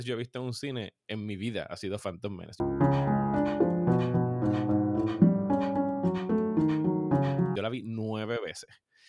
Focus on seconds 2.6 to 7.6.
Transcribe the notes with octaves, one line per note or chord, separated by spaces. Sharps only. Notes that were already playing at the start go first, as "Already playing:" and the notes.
Already playing: C#2
C#3
G#3
D4
F3
B2
B2
G#2
G#2
A2
G3
C#4
C#4
F#3
A3
D#3
F#3
C#3
F#3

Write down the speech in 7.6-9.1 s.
Yo la vi nueve veces.